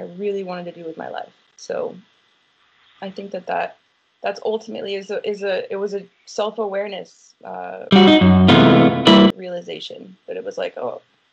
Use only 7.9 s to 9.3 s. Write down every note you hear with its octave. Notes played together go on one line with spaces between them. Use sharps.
G3 F#4
D#4
F#2
C3 E3 G#3 A3 B3 F4
G3 A#3 E4 B4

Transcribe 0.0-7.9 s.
i really wanted to do with my life. So i think that that that's ultimately is a is a it was a self-awareness uh,